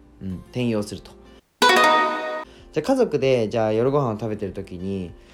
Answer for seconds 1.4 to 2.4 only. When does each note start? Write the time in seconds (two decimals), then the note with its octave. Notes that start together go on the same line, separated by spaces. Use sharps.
1.62 B4
1.69 F#4
1.76 D#5
1.84 D#4